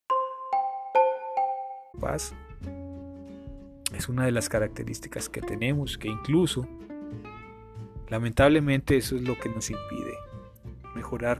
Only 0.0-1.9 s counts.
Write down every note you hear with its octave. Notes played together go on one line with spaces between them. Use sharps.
C5 C6
G5
C5 A5
G5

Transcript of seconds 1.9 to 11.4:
Paz. Es una de las características que tenemos, que incluso, lamentablemente, eso es lo que nos impide mejorar